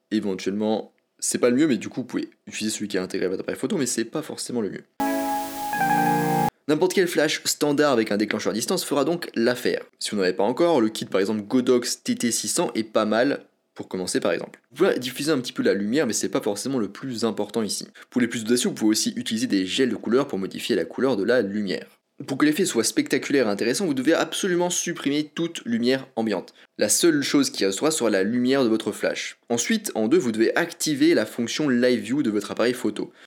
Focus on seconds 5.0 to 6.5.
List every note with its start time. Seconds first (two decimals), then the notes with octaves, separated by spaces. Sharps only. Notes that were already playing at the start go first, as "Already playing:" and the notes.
Already playing: A3 C#4 E4 G#5
5.73 D3 F3 A#3 G#5
5.81 G5
5.90 G#5
5.98 G5
6.06 G#5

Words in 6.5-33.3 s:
N'importe quel flash standard avec un déclencheur à distance fera donc l'affaire. Si vous n'en avez pas encore, le kit par exemple Godox TT600 est pas mal pour commencer par exemple. Vous pouvez diffuser un petit peu la lumière, mais c'est pas forcément le plus important ici. Pour les plus audacieux, vous pouvez aussi utiliser des gels de couleur pour modifier la couleur de la lumière. Pour que l'effet soit spectaculaire et intéressant, vous devez absolument supprimer toute lumière ambiante. La seule chose qui restera sera la lumière de votre flash. Ensuite, en deux, vous devez activer la fonction Live View de votre appareil photo.